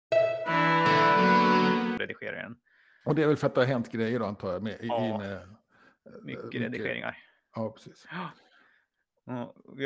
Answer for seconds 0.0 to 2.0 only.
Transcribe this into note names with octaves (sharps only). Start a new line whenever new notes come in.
E5
E3 D4 B4
D3 A3
F#3 A#3 B3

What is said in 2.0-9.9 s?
redigera den. Och det är väl för att det har hänt grejer då antar jag. Med, Ja. i med, eh, Mycket redigeringar. Ja, precis. Och vi